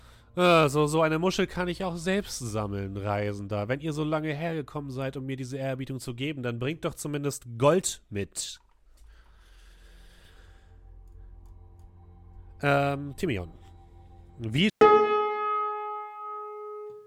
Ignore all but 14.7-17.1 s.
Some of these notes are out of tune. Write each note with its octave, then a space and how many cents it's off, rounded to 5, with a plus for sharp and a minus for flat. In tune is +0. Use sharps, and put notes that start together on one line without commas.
G#4 +20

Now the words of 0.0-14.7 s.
Äh, so, so eine Muschel kann ich auch selbst sammeln, Reisender. Wenn ihr so lange hergekommen seid, um mir diese Ehrerbietung zu geben, dann bringt doch zumindest Gold mit. Ähm, Timion. Wie